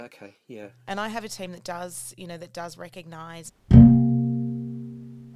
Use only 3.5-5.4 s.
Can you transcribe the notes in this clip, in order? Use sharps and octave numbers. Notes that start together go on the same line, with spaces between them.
C3 A#3